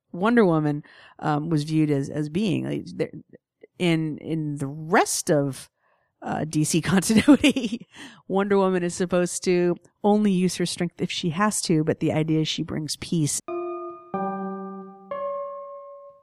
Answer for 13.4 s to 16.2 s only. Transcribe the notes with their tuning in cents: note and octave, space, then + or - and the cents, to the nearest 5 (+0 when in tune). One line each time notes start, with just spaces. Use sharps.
F4 +0 E5 +0 D#6 -30
G3 -35 G5 +0 D6 +25
C#5 +35 C6 +45